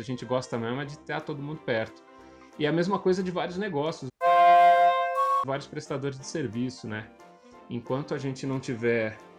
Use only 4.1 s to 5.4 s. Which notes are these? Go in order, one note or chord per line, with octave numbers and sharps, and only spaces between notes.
C5 F5
C#6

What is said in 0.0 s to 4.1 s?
gente gosta mesmo é de ter todo mundo perto. E a mesma coisa de vários negócios,